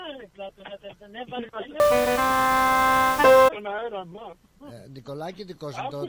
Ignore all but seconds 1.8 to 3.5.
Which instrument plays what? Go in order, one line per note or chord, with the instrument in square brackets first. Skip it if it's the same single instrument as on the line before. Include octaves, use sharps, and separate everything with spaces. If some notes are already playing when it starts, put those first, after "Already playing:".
Already playing: [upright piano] D5
[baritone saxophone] B3
B3
C4
D4
[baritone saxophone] C4 [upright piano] C5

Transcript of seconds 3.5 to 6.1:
Στον αέρα, μα. Ε, Νικολάκη, δικός σου το Άκουσα.